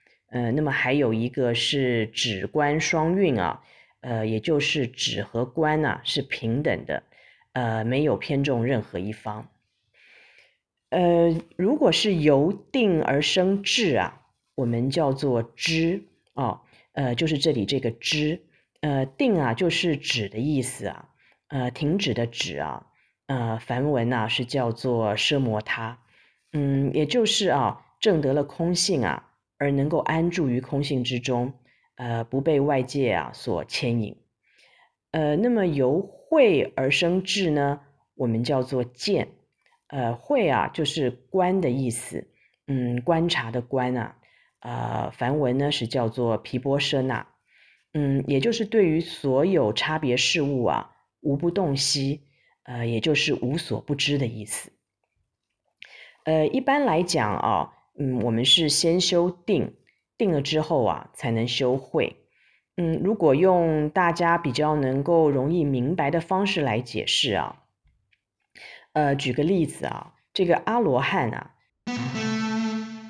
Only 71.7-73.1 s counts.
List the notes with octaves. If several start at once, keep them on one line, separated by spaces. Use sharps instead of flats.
B3
A#2
C3
A3